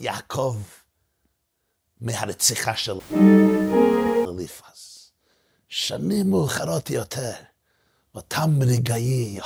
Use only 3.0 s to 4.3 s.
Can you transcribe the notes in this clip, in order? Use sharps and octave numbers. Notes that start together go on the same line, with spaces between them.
F#3 G3 D#4 A4
A#3 C4 G#4 A#4